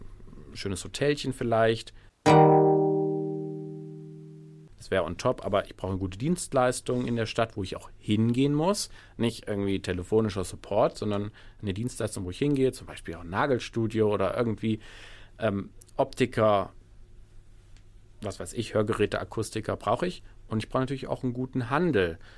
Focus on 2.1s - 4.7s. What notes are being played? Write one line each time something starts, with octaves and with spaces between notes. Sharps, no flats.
D#3 G3 F#5